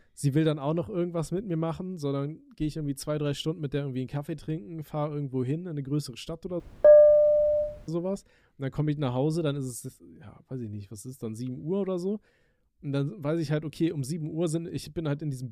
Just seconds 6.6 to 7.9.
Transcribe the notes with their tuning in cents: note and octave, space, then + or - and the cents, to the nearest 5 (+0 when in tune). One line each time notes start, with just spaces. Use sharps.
D5 +30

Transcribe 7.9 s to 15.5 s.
sowas und dann komme ich nach Hause, dann ist es, ja, weiß ich nicht, was ist dann, 7 Uhr oder so und dann weiß ich halt, okay, um 7 Uhr sind, ich bin halt in diesem